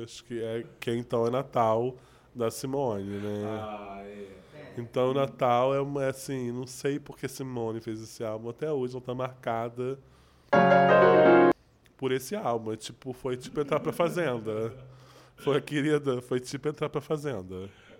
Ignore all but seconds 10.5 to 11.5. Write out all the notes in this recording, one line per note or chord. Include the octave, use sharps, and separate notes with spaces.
C#3 F#3 C#5 F5
C#5 F5
C5 D#5
F#4 A#4
D#4 F#4
C#4 F4